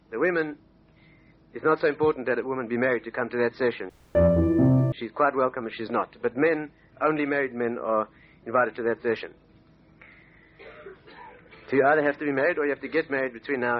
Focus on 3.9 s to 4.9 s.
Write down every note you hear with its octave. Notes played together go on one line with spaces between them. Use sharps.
F2 D5
E3
C3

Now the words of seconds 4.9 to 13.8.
She's quite welcome if she's not. But men, only married men are invited to that session. So you either have to be married or you have to get married between now